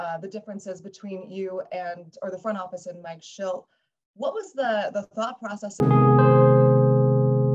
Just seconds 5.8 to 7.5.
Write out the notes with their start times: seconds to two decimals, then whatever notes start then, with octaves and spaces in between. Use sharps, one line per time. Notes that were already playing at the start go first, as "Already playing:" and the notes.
Already playing: C3 D#3 G#3 B3 G#4
5.91 G#4
6.19 C5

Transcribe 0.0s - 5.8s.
uh, the differences between you and or the front office and Mike Shildt, what was the the thought process